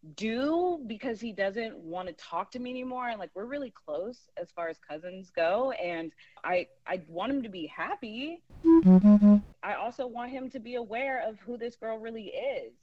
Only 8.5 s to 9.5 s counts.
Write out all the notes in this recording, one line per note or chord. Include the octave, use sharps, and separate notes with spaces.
E4
F#3
G#3
G#3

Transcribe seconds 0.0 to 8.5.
do because he doesn't want to talk to me anymore, and like we're really close as far as cousins go, and I I want him to be happy.